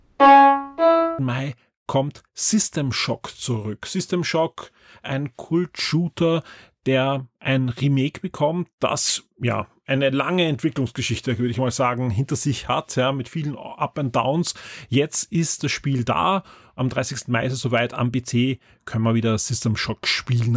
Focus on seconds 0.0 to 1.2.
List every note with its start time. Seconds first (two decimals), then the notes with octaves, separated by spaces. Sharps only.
0.20 C#4
0.79 E4